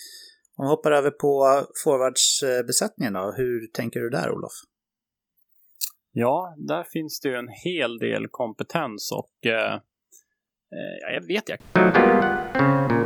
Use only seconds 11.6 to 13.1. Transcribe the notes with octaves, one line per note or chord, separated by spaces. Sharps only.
F3 F#3 A3 D#4
G3 G#3 A#3 B3 F4 G4
F#5
C#3 C4
A#2